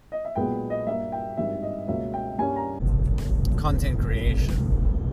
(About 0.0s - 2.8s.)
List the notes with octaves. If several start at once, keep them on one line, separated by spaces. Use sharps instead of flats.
D#5
E5
B1 A#2 G#3 B3 G5
D#5
G2 G3 A#3 E5
G5
G#1 G2 D#3 E5
D#5
C#2 B2 A#3 C#4 E5
G5
G2 G3 A#3 C#4 G#5
A#5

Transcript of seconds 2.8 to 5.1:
content creation